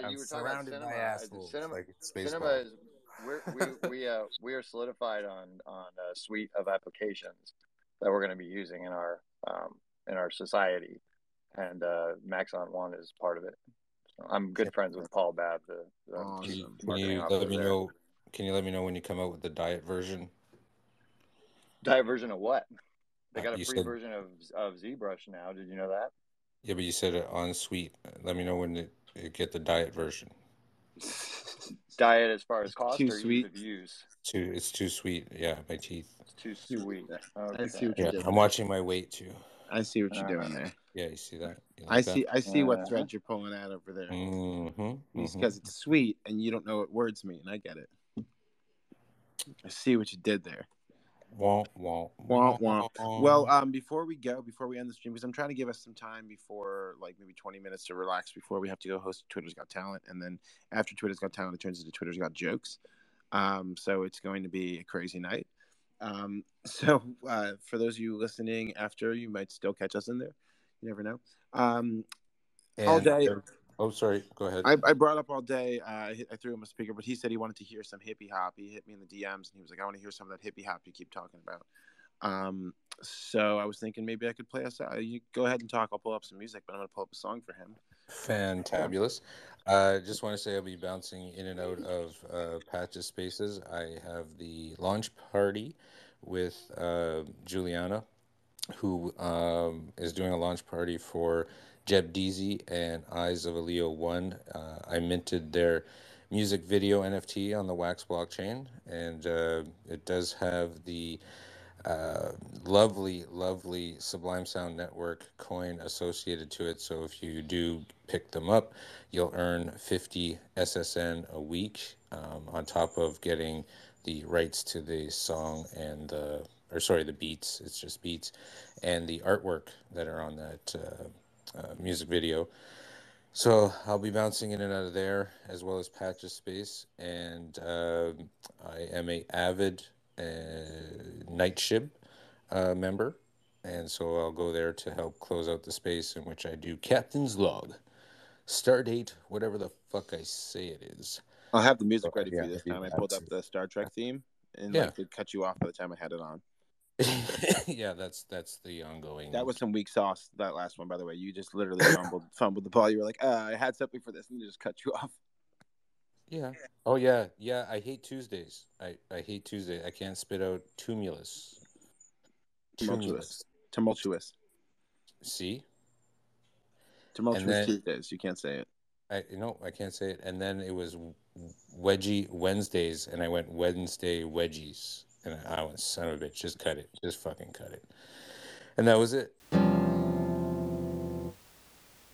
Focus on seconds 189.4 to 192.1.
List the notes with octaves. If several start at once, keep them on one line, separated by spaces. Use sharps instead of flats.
E2 C3 F3 G3 C#4